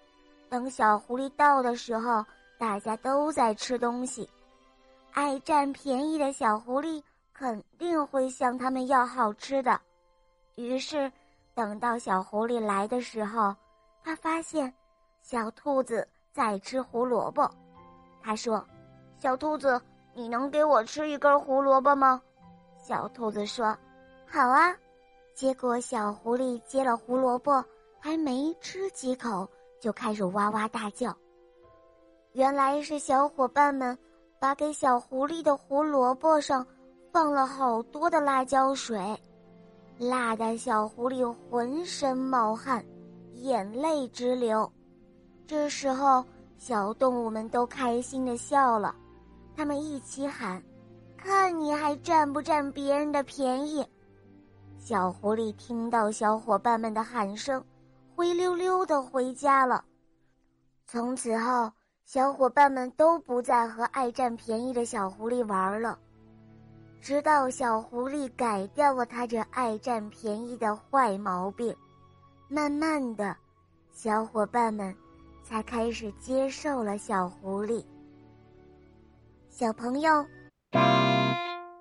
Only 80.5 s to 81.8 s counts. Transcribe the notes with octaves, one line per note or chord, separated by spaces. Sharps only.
C3 G3 A#3 E4 F4